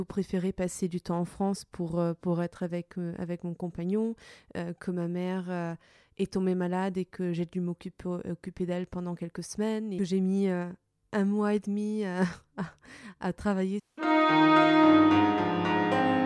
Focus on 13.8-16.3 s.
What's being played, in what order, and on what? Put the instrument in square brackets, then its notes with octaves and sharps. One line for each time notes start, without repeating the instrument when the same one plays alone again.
[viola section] D#4 [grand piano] F4
[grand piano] D#3
F4
G2
G#2
F3
G#2
C4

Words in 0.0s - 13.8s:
préféré passer du temps en France pour, pour être avec, avec mon compagnon, que ma mère est tombée malade et que j'ai dû m'occuper occuper d'elle pendant quelques semaines et que j'ai mis un mois et demi à, à, travailler